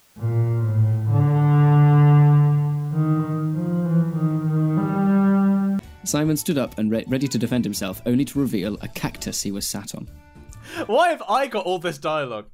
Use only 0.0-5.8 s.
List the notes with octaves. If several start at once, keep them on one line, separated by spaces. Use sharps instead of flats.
A#2
A2
D3
D#3
F3
E3
D#3
D#3
G3